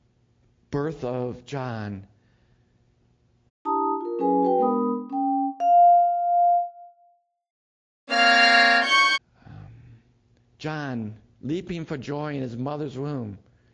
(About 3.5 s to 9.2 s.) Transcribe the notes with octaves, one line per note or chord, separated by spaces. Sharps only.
D4 E4 G4 A5 A#5 D#6
F4 A#4
F#3 C#4 E4 G#4 B4 G#5
F#4 B4 G5
G#3 B3 D4 A#4 B5 D#6
C#4 G5
F5
A#3 C4 C#5 F5 F6
C#6 G6